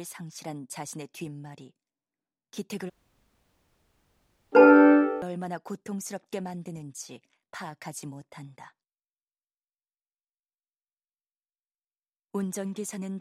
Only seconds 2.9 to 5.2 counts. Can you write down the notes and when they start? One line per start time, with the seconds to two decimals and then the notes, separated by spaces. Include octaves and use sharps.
4.55 D4 G4 A4 B4 A5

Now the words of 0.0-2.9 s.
상실한 자신의 뒷말이 기택을